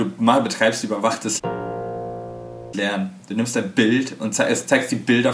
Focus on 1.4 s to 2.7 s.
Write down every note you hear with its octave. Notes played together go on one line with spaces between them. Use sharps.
A#1 F#3 A#4 F5